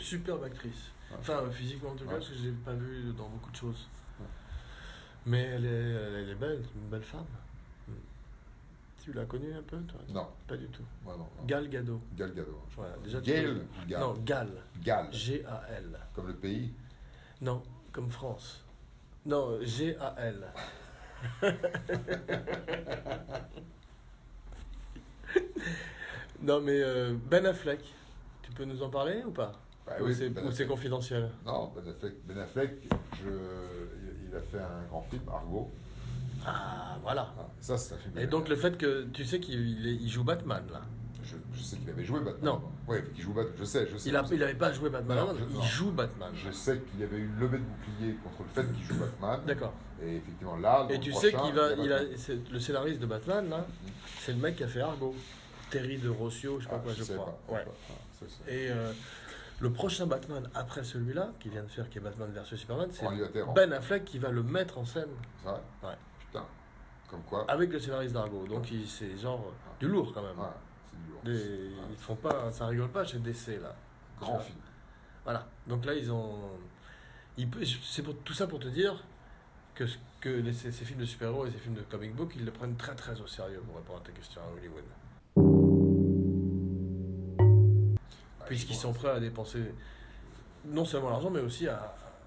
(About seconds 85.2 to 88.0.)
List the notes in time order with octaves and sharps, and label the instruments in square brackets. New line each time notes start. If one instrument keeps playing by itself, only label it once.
[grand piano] F#2 D#3 G3
[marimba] G#2